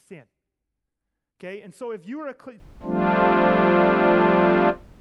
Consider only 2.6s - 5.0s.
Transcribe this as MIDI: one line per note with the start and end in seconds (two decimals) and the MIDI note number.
2.83 4.69 53
2.83 4.69 55
2.83 4.69 57
2.83 4.69 60
2.83 4.69 62
2.83 4.69 65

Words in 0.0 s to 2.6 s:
sin. Okay, and so if you were a